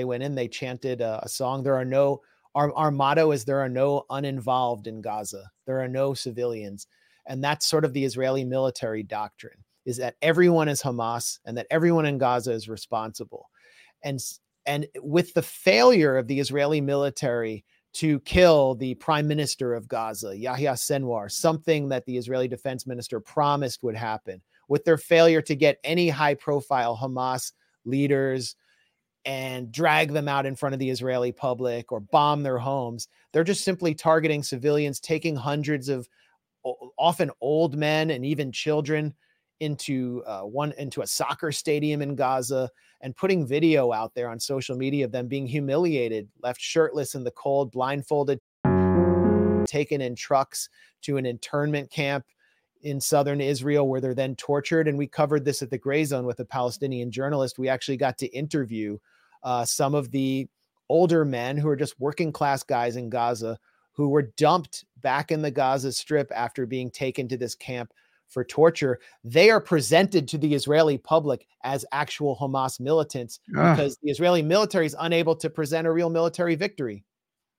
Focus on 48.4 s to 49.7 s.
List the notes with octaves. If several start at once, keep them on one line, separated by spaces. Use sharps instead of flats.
F#2
F3
G#3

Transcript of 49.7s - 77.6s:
taken in trucks to an internment camp in southern Israel where they're then tortured. And we covered this at the Gray Zone with a Palestinian journalist. We actually got to interview uh, some of the older men who are just working class guys in Gaza who were dumped back in the Gaza Strip after being taken to this camp for torture, they are presented to the Israeli public as actual Hamas militants ah. because the Israeli military is unable to present a real military victory.